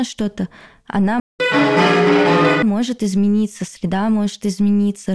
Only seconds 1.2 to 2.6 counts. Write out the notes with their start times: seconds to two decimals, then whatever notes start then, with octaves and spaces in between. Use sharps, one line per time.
1.40 B4
1.52 G#2 C#3 G#3
1.77 F3 A#3 G#4
2.06 F#2
2.25 A#2 E3 F3
2.41 D#3 B4